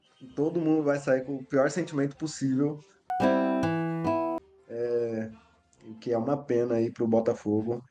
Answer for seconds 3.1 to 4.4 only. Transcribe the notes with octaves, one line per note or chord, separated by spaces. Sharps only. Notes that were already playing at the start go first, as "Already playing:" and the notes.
Already playing: F#5
G3 C4 E4
E3
B3 E4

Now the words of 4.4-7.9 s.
é, o que é uma pena aí para o Botafogo.